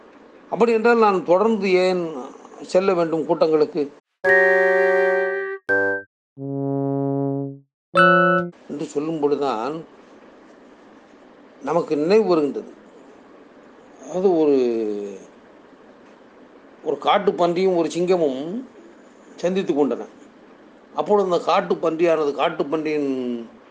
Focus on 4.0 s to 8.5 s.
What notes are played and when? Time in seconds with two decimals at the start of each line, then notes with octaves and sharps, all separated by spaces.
4.25 F#3 G4 G#6 A#6
5.69 G2 G6
6.39 C#3
7.95 F3 C#5 E6 F#6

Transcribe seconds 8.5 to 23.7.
என்று சொல்லும் பொழுதுதான் நமக்கு நினைவு வருகின்றது. அது ஒரு ஒரு காட்டு பன்றியும் ஒரு சிங்கமும் சந்தித்து கொண்டன. அப்பொழுது அந்த காட்டு பன்றியானது காட்டு பன்றியின்